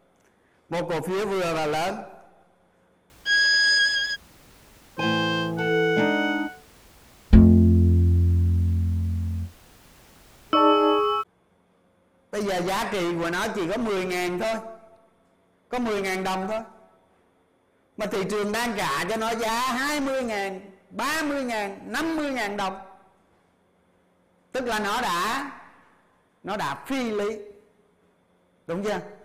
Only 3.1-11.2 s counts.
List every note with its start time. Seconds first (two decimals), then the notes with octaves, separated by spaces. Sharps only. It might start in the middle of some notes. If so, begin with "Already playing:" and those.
3.28 G#6
4.99 A2 E3 C5 G#5
5.58 A4 F#5
5.96 G#3 D4 D#4
7.33 F2 A3
10.53 D#4 G#4 D5 A5 C#6 E6